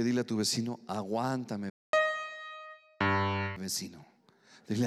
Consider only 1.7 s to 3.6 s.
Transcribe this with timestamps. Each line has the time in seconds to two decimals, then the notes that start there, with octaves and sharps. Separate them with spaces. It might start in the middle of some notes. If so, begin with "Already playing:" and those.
1.93 D#5
3.00 G2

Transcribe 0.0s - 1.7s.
dile a tu vecino, aguántame